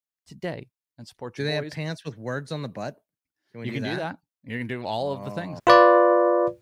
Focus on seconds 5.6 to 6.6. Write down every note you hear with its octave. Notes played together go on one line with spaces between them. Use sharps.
F4 B4 D5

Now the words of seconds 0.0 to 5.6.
today and support Do your they boys. have pants with words on the butt? Can we you can do that. You can do all of the things.